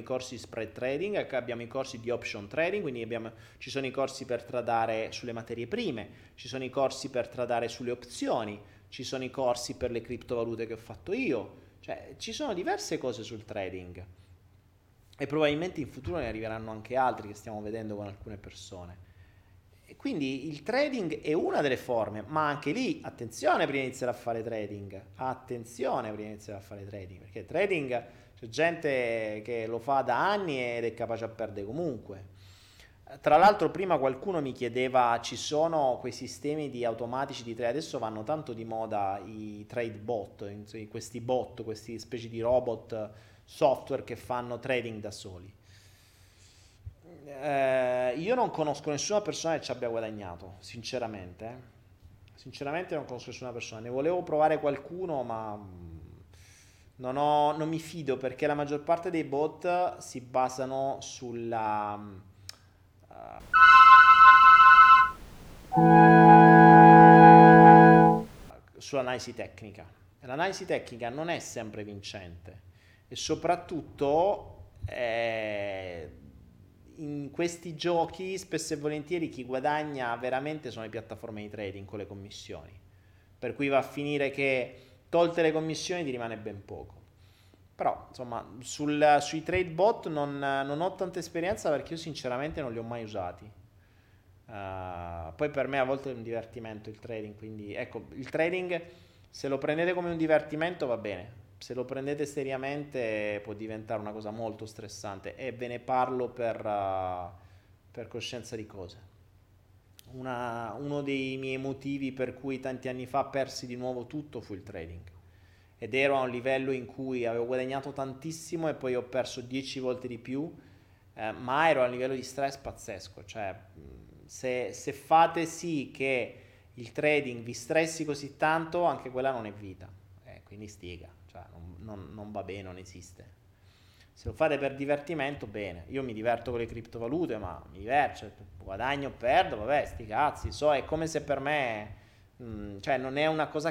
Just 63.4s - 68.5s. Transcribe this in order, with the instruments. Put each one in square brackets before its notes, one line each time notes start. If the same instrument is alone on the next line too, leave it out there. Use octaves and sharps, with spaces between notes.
[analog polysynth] C6 E6 F#6
[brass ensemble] E3 A3 B4 F#5 G#5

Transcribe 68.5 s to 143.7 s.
sull'analisi tecnica. E l'analisi tecnica non è sempre vincente e soprattutto eh, in questi giochi spesso e volentieri chi guadagna veramente sono le piattaforme di trading con le commissioni. Per cui va a finire che tolte le commissioni ti rimane ben poco. Però insomma sul, sui trade bot non, non, ho tanta esperienza perché io sinceramente non li ho mai usati. Uh, poi per me a volte è un divertimento il trading, quindi ecco il trading se lo prendete come un divertimento va bene, se lo prendete seriamente può diventare una cosa molto stressante e ve ne parlo per, uh, per coscienza di cose. una, uno dei miei motivi per cui tanti anni fa persi di nuovo tutto fu il trading. Ed ero a un livello in cui avevo guadagnato tantissimo e poi ho perso 10 volte di più, eh, ma ero a un livello di stress pazzesco. Cioè, se, se fate sì che il trading vi stressi così tanto, anche quella non è vita. Eh, quindi stiga, non, non, va bene, non esiste. Se lo fate per divertimento, bene. Io mi diverto con le criptovalute, ma mi diverto, cioè, guadagno o perdo, vabbè, sti cazzi. So, è come se per me, mh, mm, cioè, non è una cosa